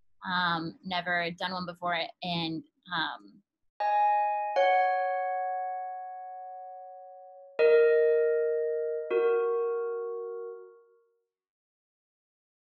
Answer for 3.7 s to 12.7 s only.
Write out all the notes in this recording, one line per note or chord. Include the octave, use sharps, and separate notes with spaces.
D#5 G#5
C#5 F#5
A#4 D#5
F#4 A#4